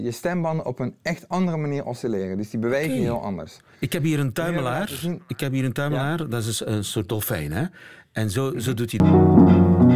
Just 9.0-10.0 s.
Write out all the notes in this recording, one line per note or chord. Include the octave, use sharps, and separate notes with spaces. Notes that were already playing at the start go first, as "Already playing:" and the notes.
Already playing: F#2 D#3
F#4
F#2 F3
B2